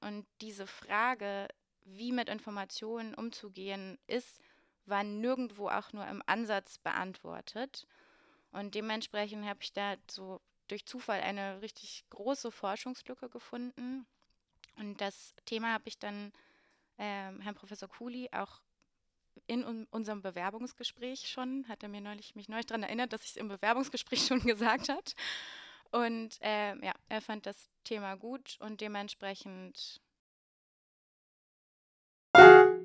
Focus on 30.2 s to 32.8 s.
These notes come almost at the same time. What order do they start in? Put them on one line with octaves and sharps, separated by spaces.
F5 F#4 G#4